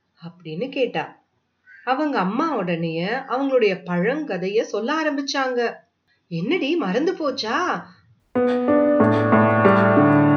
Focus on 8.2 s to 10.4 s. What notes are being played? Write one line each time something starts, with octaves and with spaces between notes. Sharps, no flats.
B3
D4
A2
A2
G3
D3